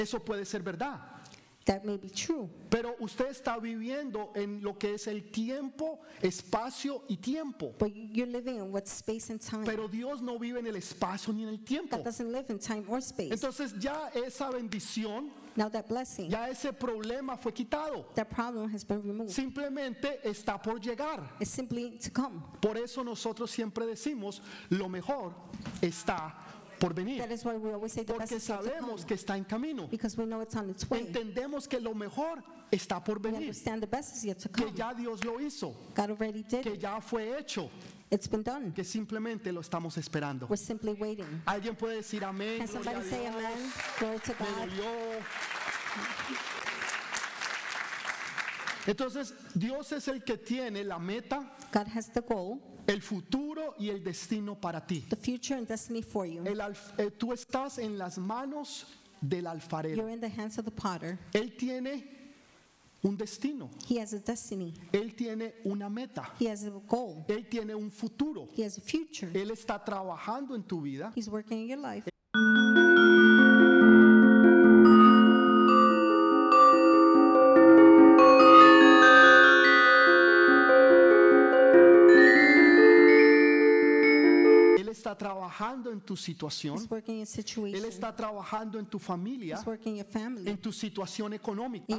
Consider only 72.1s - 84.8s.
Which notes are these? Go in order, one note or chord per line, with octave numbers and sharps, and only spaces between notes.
A3 F#6
C4 F#6
F4 F#6
A3 F6
A3
C4
F4
A3
A3
C4
F4
A3
A3 D#6
C4
F4
A3
C5 D6
E4
G#4
C#4
C5 D6
E4
G#4
C#4
C5
E4
G#4
C#4
C5 C#6
E4 D#6
G#4 A6
C#4 G#6
C5 G6
F4 F#6
G#4 F6
C#4 B6
C5
F4
G#4
C#4
C5
F4
G#4
C#4
C5
F4
G#4
A6
C#4 A#6
B6
D4 C7
F4
A4
D4
C#7
D4 D7
F4
A4
D4
D4 C#7
F4
A4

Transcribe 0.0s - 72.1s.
Eso puede ser verdad. That may be true. Pero usted está viviendo en lo que es el tiempo, espacio y tiempo. But you're living in what space and time. Pero Dios no vive en el espacio ni en el tiempo. God doesn't live in time or space. Entonces ya esa bendición, Now that blessing, ya ese problema fue quitado. that problem has been removed. Simplemente está por llegar. It's simply to come. Por eso nosotros siempre decimos, lo mejor está por venir. That is why we always say the best Porque to sabemos come. que está en camino. Because we know it's on its way. Entendemos que lo mejor está por We venir. understand the best is yet to Que come. ya Dios lo hizo. God already did Que ya fue hecho. It's been done. Que simplemente lo estamos esperando. We're simply waiting. Alguien puede decir amén. Can somebody say amen? Glory to God. Entonces, Dios es el que tiene la meta, God has the goal, el futuro y el destino para ti. the future and destiny for you. El eh, tú estás en las manos del alfarero. You're in the hands of the potter. Él tiene un destino. He has a destiny. Él tiene una meta. He has a goal. Él tiene un futuro. He has a future. Él está trabajando en tu vida. He's working in your life.